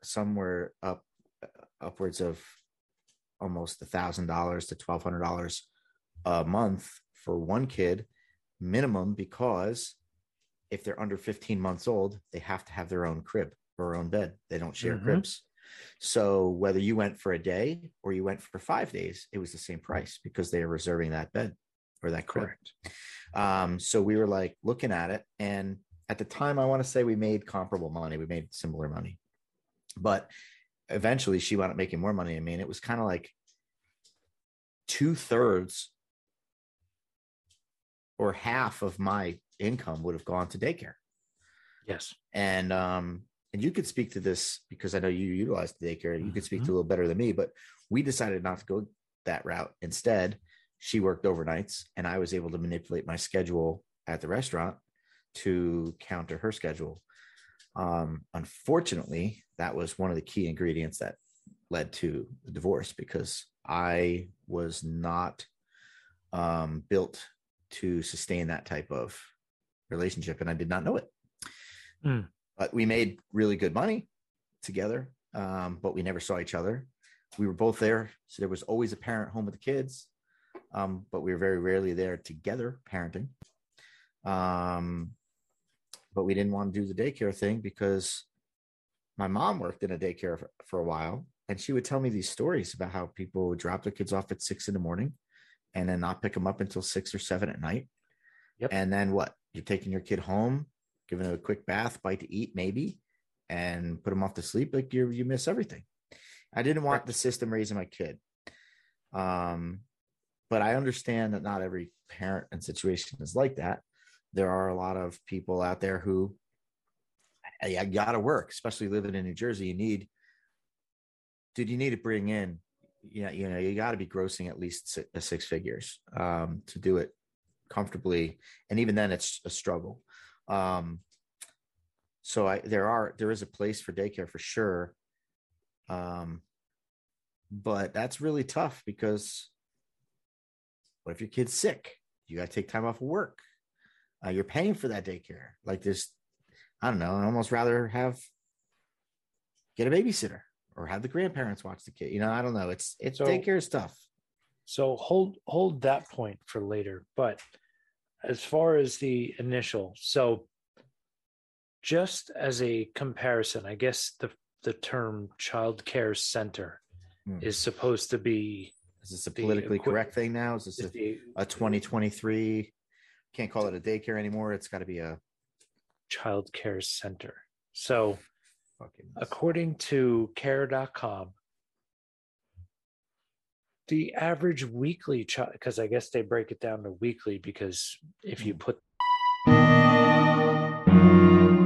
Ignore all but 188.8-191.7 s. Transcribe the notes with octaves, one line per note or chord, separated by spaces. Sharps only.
B5
A#2 D#3 B3 D4 D#5
F#2 D#3 F3 F#3 F4